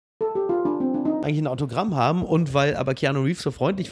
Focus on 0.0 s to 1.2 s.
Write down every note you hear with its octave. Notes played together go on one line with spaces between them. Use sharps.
A4
G4
F4
D4
C4
D4
D#4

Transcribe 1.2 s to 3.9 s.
eigentlich ein Autogramm haben. Und weil aber Keanu Reeves so freundlich